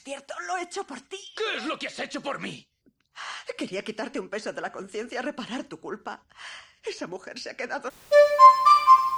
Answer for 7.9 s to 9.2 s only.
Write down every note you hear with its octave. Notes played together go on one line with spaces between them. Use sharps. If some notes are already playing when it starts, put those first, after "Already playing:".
D5
C6
D6
C6